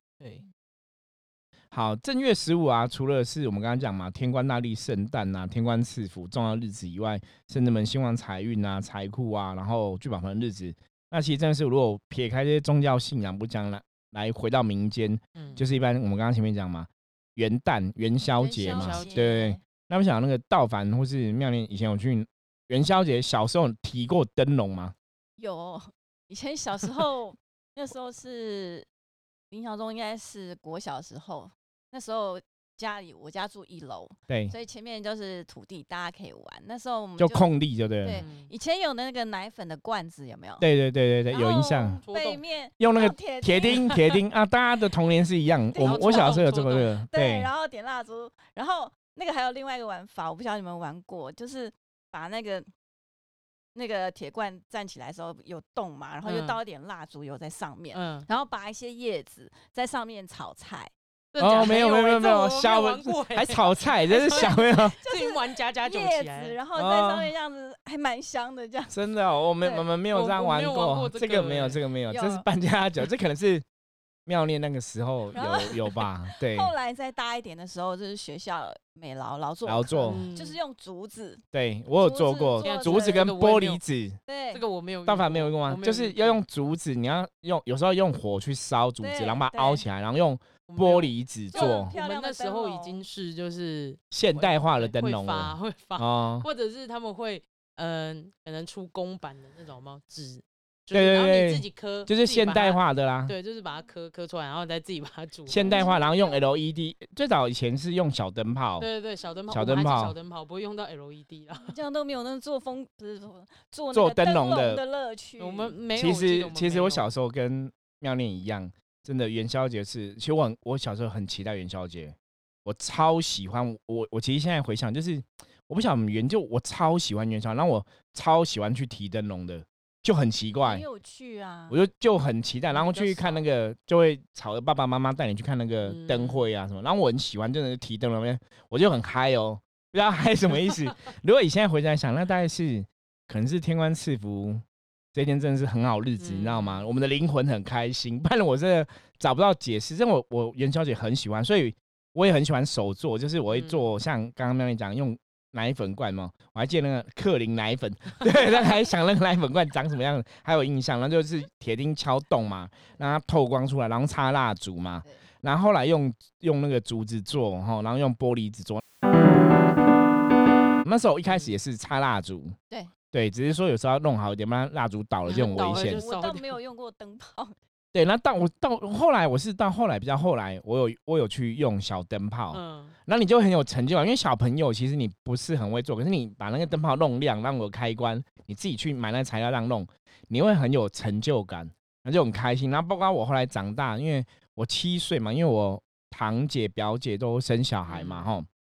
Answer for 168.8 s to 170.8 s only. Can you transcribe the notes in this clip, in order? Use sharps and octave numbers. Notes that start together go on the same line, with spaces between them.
G3 B3
E3 G3
D3 F#3
D3 F#3
B3 D4
B3 D4
B3 D4
B3 D4
B3 D4